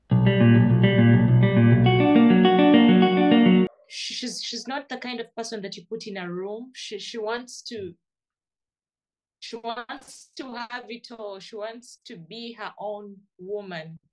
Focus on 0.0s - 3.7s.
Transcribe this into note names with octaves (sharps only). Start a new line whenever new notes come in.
B1
G3
A#2
B1
B1
G3
A#2
B1
B1
G3
A#2
B1
F#4
D4
A#3
F#3
F#4
D4
A#3
F#3
F#4
D4
A#3
F#3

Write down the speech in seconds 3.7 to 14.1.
she's she's not the kind of person that you put in a room. She she wants to she wants to have it all. She wants to be her own woman.